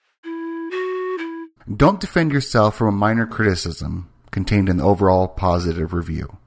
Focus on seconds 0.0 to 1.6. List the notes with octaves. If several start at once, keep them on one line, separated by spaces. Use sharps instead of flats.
E4
F#4
E4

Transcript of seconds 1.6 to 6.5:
Don't defend yourself from a minor criticism contained in the overall positive review.